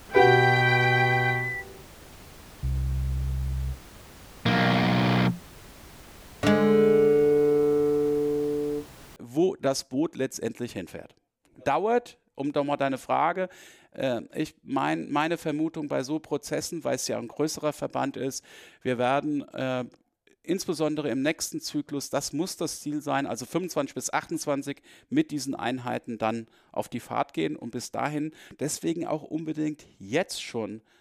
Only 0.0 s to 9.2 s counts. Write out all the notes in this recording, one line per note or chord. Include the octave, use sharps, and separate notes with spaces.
B2 F#4 G4 B4 G5 B6
C2
B1 A#3
D3 G#3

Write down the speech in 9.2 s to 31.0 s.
wo das Boot letztendlich hinfährt. Dauert um doch mal deine Frage, äh, ich mein, meine Vermutung bei so Prozessen, weil es ja ein größerer Verband ist, wir werden äh, insbesondere im nächsten Zyklus, das muss das Ziel sein, also 25 bis 28 mit diesen Einheiten dann auf die Fahrt gehen und bis dahin deswegen auch unbedingt jetzt schon